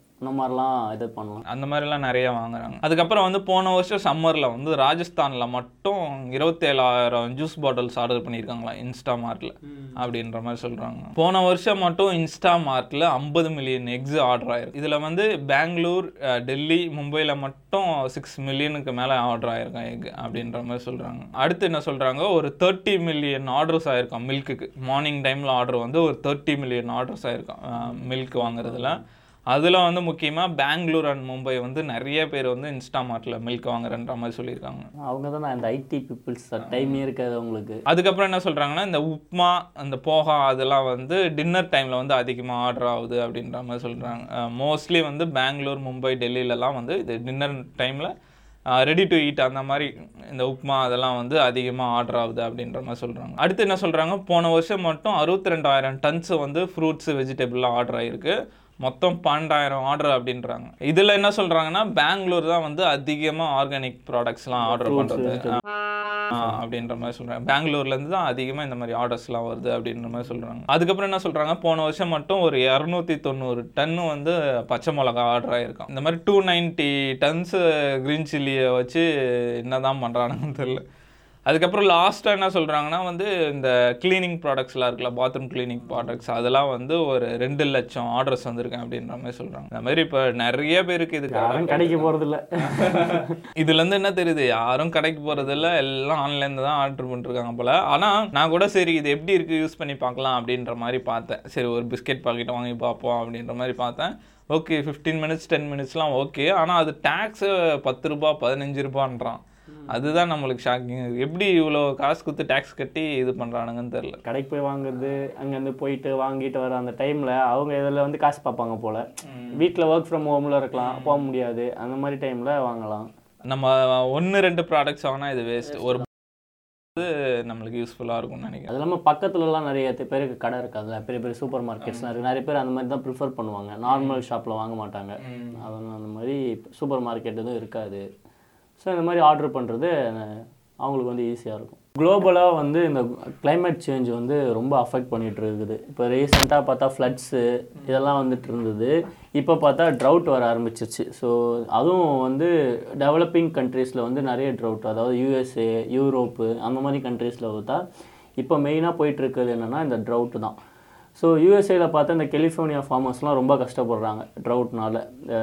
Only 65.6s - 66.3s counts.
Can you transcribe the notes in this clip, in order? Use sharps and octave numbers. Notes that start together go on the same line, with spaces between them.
G#3
G#3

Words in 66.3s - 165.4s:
அப்படின்ற மாதிரி சொல்கிறாங்க பெங்களூர்லேருந்து தான் அதிகமாக இந்த மாதிரி ஆர்டர்ஸ்லாம் வருது அப்படின்ற மாதிரி சொல்கிறாங்க அதுக்கப்புறம் என்ன சொல்கிறாங்க போன வருஷம் மட்டும் ஒரு இரநூத்தி தொண்ணூறு டன்னு வந்து பச்சை மிளகா ஆர்டர் ஆயிருக்கும். இந்த மாதிரி டூ நைன்ட்டி டன்ஸ் க்ரீன் சில்லியை வச்சு என்ன தான் பண்ணுறானுங்கன்னு தெரியல. அதுக்கப்புறம் லாஸ்ட்டாக என்ன சொல்கிறாங்கன்னா வந்து இந்த க்ளீனிங் ப்ராடக்ட்ஸ்லாம் இருக்குல்ல பாத்ரூம் க்ளீனிங் ப்ராடக்ட்ஸ் அதெல்லாம் வந்து ஒரு ரெண்டு லட்சம் ஆர்டர்ஸ் வந்திருக்கேன் அப்படின்ற மாதிரி சொல்கிறாங்க இந்த மாதிரி இப்போ நிறைய பேருக்கு இதுக்கு யாரும் கடைக்கு போகிறதில்ல இதுலேருந்து என்ன தெரியுது? யாரும் கடைக்கு போகிறதில்ல எல்லாம் ஆன்லைனில் தான் ஆர்டர் பண்ணிருக்காங்க போல். ஆனால் நான் கூட சரி இது எப்படி இருக்குது யூஸ் பண்ணி பார்க்கலாம் அப்படின்ற மாதிரி பார்த்தேன். சரி ஒரு பிஸ்கெட் பாக்கெட் வாங்கி பார்ப்போம் அப்படின்ற மாதிரி பார்த்தேன். ஓகே ஃபிஃப்டீன் மினிட்ஸ் டென் மினிட்ஸ்லாம் ஓகே ஆனால் அது டேக்ஸு பத்து ரூபா பதினஞ்சு ரூபான்றான். அதுதான் நம்மளுக்கு ஷாக்கிங் எப்படி இவ்வளோ காசு கொடுத்து டேக்ஸ் கட்டி இது பண்ணுறானுங்கன்னு தெரில கடைக்கு போய் வாங்குறது அங்கேருந்து போயிட்டு வாங்கிட்டு வர அந்த டைமில் அவங்க இதில் வந்து காசு பார்ப்பாங்க போல். வீட்டில் ஒர்க் ஃப்ரம் ஹோமில் இருக்கலாம் போக முடியாது. அந்த மாதிரி டைமில் வாங்கலாம். நம்ம ஒன்று ரெண்டு ப்ராடக்ட்ஸ் வாங்கினா இது வேஸ்ட் ஒரு நம்மளுக்கு யூஸ்ஃபுல்லாக இருக்கும்னு நினைக்கிறேன். அது இல்லாமல் பக்கத்துலலாம் நிறைய பேருக்கு கடை இருக்காதுல்ல பெரிய பெரிய சூப்பர் மார்க்கெட்ஸ்லாம் இருக்குது நிறைய பேர் அந்த மாதிரி தான் ப்ரிஃபர் பண்ணுவாங்க. நார்மல் ஷாப்பில் வாங்க மாட்டாங்க. அதெல்லாம் அந்த மாதிரி சூப்பர் மார்க்கெட் எதுவும் இருக்காது. ஸோ இந்த மாதிரி ஆர்டர் பண்ணுறது அவங்களுக்கு வந்து ஈஸியாக இருக்கும். குளோபலாக வந்து இந்த கிளைமேட் சேஞ்ச் வந்து ரொம்ப அஃபெக்ட் பண்ணிகிட்டு இருக்குது. இப்போ ரீசெண்டாக பார்த்தா ஃப்ளட்ஸு இதெல்லாம் வந்துட்டு இருந்தது. இப்போ பார்த்தா ட்ரவுட் வர ஆரம்பிச்சிருச்சு. ஸோ அதுவும் வந்து டெவலப்பிங் கண்ட்ரீஸில் வந்து நிறைய ட்ரவுட் அதாவது யூஎஸ்ஏ யூரோப்பு அந்த மாதிரி கண்ட்ரீஸில் பார்த்தா இப்போ மெயினாக போயிட்டுருக்கிறது என்னென்னா இந்த ட்ரவுட்டு தான். ஸோ யூஎஸ்ஏயில் பார்த்தா இந்த கெலிஃபோர்னியா ஃபார்மர்ஸ்லாம் ரொம்ப கஷ்டப்படுறாங்க ட்ரவுட்னால